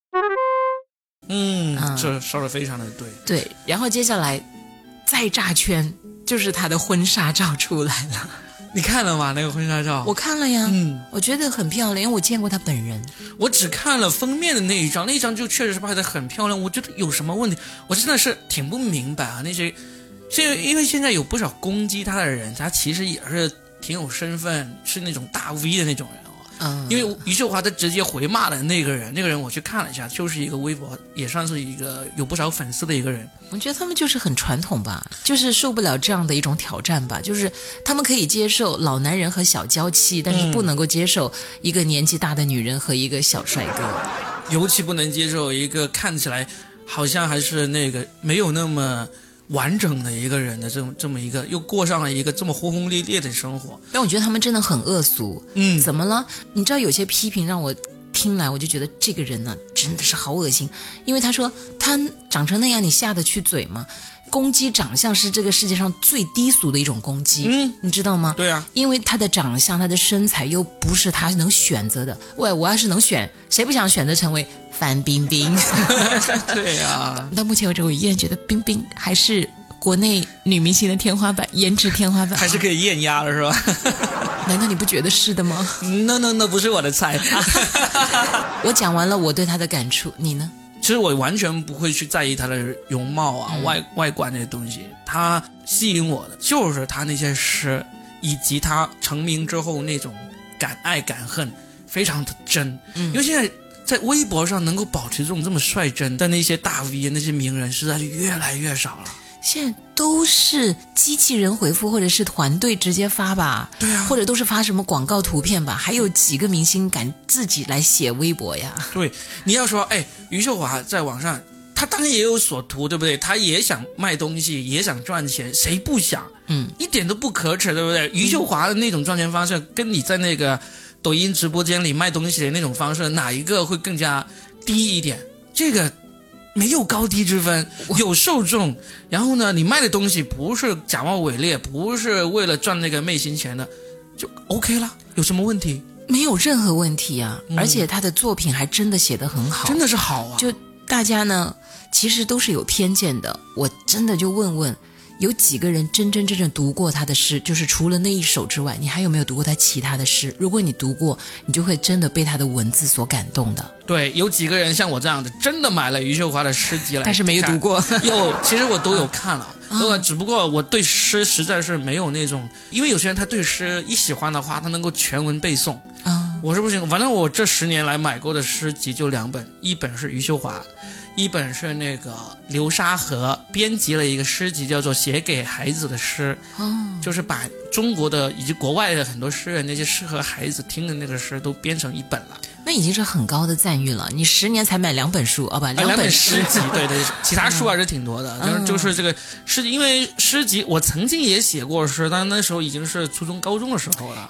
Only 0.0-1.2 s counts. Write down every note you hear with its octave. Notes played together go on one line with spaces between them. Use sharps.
F#4
G#4
G4
C5